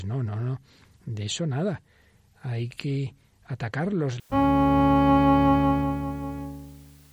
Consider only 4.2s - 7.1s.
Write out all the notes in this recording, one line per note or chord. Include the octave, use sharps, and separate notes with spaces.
D2 C#4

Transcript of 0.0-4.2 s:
No, no, no. De eso nada. Hay que atacarlos.